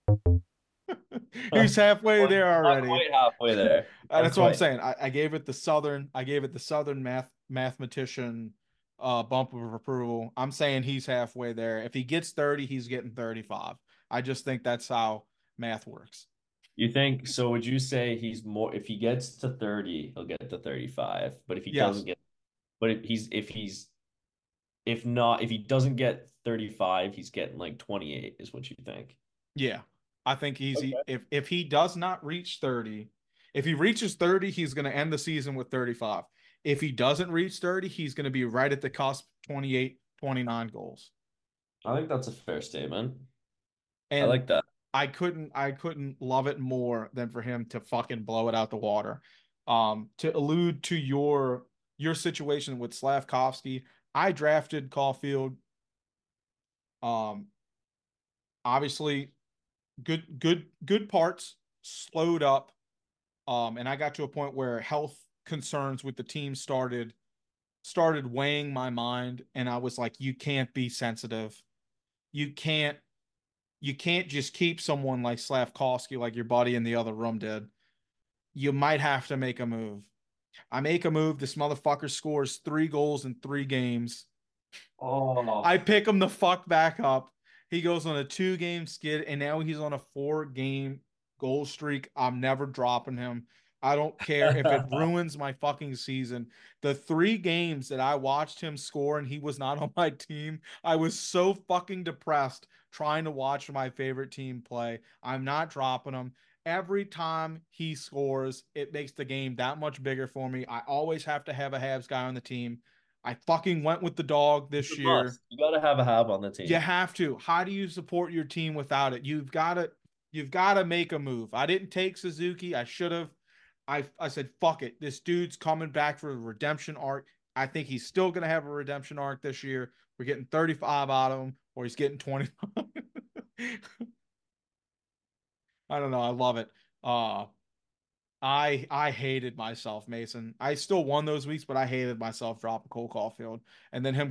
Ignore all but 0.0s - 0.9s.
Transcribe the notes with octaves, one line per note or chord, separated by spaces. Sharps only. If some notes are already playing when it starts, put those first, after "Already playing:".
G#2
F2